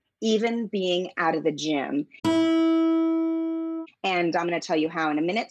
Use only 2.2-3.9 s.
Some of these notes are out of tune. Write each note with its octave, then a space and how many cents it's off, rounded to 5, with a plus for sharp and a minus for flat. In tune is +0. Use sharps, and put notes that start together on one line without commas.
E4 -15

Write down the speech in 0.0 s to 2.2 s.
even being out of the gym.